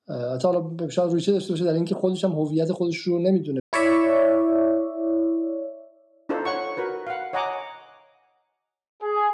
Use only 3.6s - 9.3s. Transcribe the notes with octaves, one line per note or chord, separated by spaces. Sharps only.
E4 C#5 D5 E5
D4 D#4 F4 A4 C5
C#5 F#5 C#6
F#4 A#4 B4
F5 F#5
C#5 D#5 F#5 G#5 A#5 D6
G#4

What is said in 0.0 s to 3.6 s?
حالا شاید رویچه داشته باشه در اینکه خودش هم هویت خودش رو نمی‌دونه.